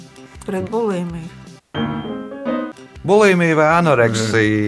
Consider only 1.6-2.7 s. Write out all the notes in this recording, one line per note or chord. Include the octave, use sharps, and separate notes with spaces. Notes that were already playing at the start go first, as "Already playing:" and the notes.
G#1 D2 A#2 G6 G7
G#3 C4
C#4
B3 D#4 C5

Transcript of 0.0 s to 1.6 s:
Pret bulimiju.